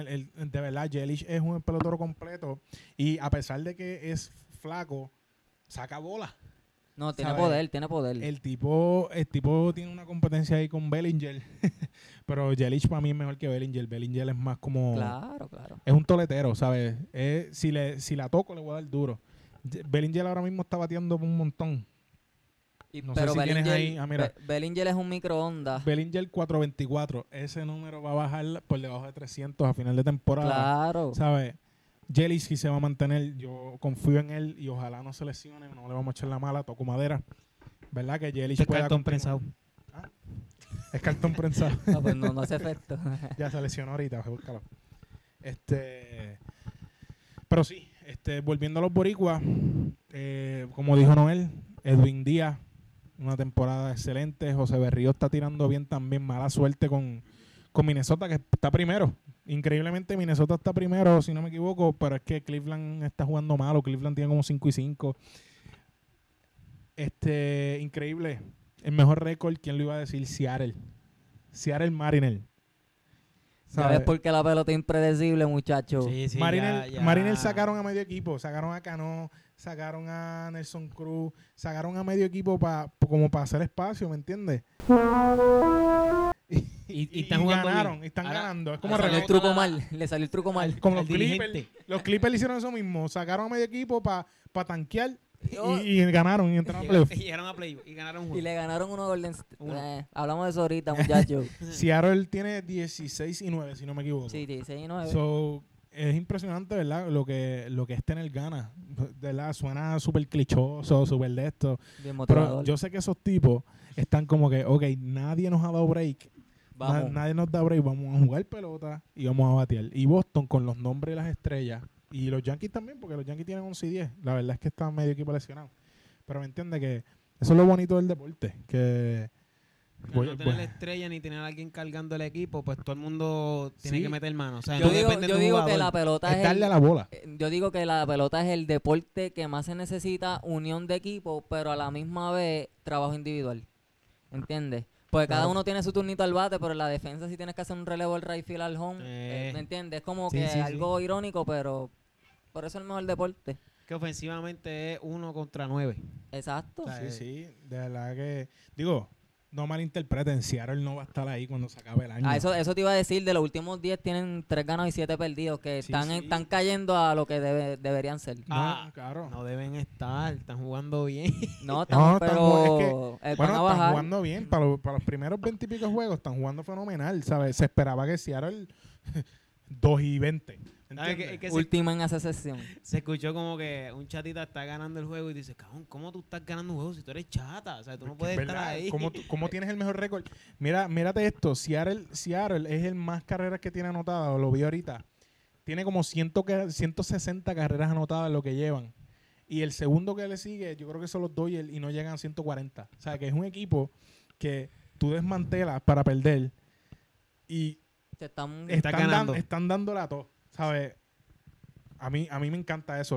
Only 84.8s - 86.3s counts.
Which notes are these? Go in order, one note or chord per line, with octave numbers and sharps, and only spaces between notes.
B3
A#3
B3
B3
E4
F4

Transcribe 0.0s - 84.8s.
El, el- de verdad, Yelich es un pelotero completo y a pesar de que es flaco, saca bola. No, tiene ¿sabes? poder, tiene poder. El tipo, el tipo tiene una competencia ahí con Bellinger, pero Yelich para mí es mejor que Bellinger. Bellinger es más como... Claro, claro. Es un toletero, ¿sabes? Es- si, le, si la toco, le voy a dar duro. Bellinger ahora mismo está bateando un montón. Y- No sé pero si tienes Bellinger, ahí- ah, mira. Be- Bellinger es un microondas. Bellinger 424. Ese número va a bajar por debajo de 300 a final de temporada. Claro. ¿Sabes? Sí se va a mantener. Yo confío en él y ojalá no se lesione. No le vamos a echar la mala. Toco madera. ¿Verdad? Que Yelich Este es pueda cartón continuar. prensado. Es cartón prensado. Ah, pues no, no hace efecto. ya se lesionó ahorita, búscalo. Este, pero sí, este, volviendo a los boricuas, eh, como dijo Noel, Edwin Díaz, una temporada excelente. José Berrío está tirando bien también, mala suerte con, con Minnesota, que está primero. Increíblemente Minnesota está primero, si no me equivoco, pero es que Cleveland está jugando malo. Cleveland tiene como 5 y 5. Este, increíble. El mejor récord, ¿quién lo iba a decir? Seattle. Seattle Mariner. ¿Sabes ¿Sabes? por qué la pelota es impredecible, muchacho? Sí, sí, Mariner, ya- ya. Mariner sacaron a medio equipo, sacaron a Cano, sacaron a Nelson Cruz, sacaron a medio equipo pa, como para hacer espacio, ¿me entiendes?